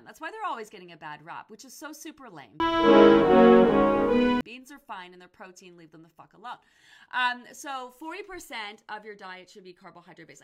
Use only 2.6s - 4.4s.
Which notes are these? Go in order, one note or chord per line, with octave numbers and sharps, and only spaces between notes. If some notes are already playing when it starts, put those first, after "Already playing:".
Already playing: E4
D#3 G#3 C#4
F#3 A#3 C#4 F#4
D#3 G#3 C#4
B3 B4